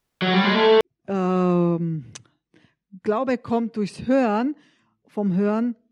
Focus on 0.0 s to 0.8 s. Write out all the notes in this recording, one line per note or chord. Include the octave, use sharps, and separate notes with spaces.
F#3
G3
G#3
A3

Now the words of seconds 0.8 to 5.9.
ähm, Glaube kommt durchs Hören, vom Hören,